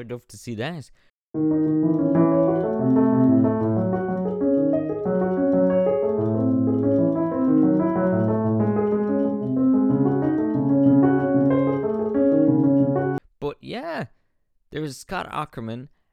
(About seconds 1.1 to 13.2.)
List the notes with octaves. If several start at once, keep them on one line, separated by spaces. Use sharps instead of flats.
D#3
D#4
D#3
E3
C#4
E3
C#5
F#4
A3
C3
A3
C3
A2
A3
A2
F#3
F#4
F#3
G#4
C#4
D#3
D#5
G#4
F#3
F#4
C#4
F#3
C#5
G#4
A3
A2
C4
A2
G#4
C#4
E3
E4
C4
D#3
F#3
E4
F#3
A2
A3
A2
G#3
G#4
G#3
C#4
G#3
C3
C4
G#3
C#3
F#4
D#4
A3
C#3
C#4
C#3
F#4
C#4
C#3
C5
G#4
A3
G#4
C#4
D#3
C#3
C#4
C#3
F#4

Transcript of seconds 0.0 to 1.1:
I'd love to see that.